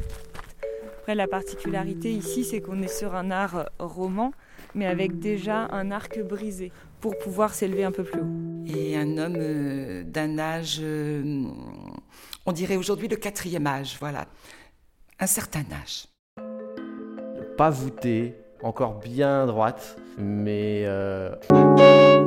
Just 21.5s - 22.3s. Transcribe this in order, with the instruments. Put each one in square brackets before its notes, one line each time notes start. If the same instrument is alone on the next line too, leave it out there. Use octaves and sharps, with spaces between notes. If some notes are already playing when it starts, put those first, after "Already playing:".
Already playing: [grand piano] D3 G#3 C#4 F#4
[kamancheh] C#5